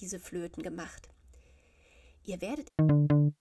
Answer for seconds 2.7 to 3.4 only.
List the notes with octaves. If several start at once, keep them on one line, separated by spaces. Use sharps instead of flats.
D#3
D3
D3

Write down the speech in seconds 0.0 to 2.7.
diese Flöten gemacht. Ihr werdet